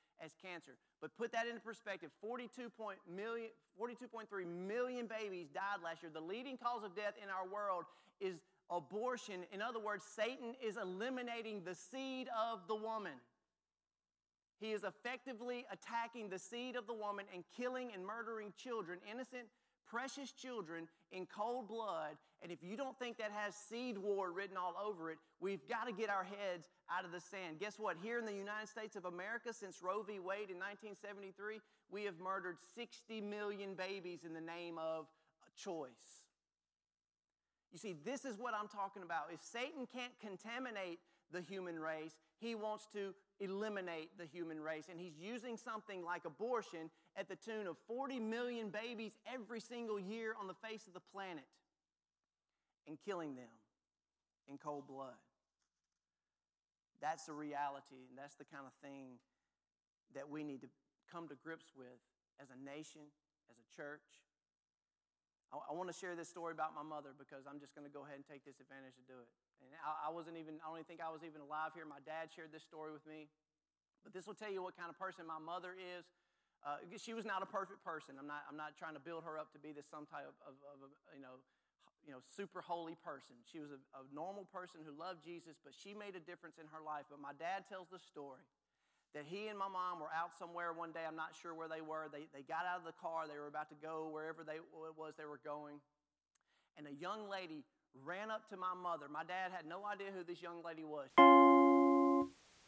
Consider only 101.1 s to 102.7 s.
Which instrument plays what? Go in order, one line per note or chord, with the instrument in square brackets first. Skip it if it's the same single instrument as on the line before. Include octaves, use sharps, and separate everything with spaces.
[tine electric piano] C#4 F4 C6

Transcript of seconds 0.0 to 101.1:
as cancer. But put that into perspective 42.3 million babies died last year. The leading cause of death in our world is abortion. In other words, Satan is eliminating the seed of the woman. He is effectively attacking the seed of the woman and killing and murdering children, innocent precious children in cold blood. And if you don't think that has seed war written all over it, we've got to get our heads out of the sand. Guess what? Here in the United States of America, since Roe v. Wade in 1973, we have murdered 60 million babies in the name of choice. You see, this is what I'm talking about. If Satan can't contaminate the human race, he wants to eliminate the human race. And he's using something like abortion at the tune of 40 million babies every single year on the face of the planet and killing them in cold blood. That's the reality, and that's the kind of thing that we need to come to grips with as a nation, as a church. I, I want to share this story about my mother because I'm just going to go ahead and take this advantage to do it. And I, I wasn't even, I don't even think I was even alive here. My dad shared this story with me. But this will tell you what kind of person my mother is. Uh, she was not a perfect person. I'm not, I'm not trying to build her up to be this some type of, of, of you, know, you know, super holy person. She was a, a normal person who loved Jesus, but she made a difference in her life. But my dad tells the story that he and my mom were out somewhere one day. I'm not sure where they were. They, they got out of the car. They were about to go wherever they, it was they were going. And a young lady ran up to my mother. My dad had no idea who this young lady was.